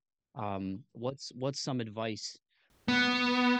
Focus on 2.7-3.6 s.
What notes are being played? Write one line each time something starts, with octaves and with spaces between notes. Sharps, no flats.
B3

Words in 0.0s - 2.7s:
um, what's what's some advice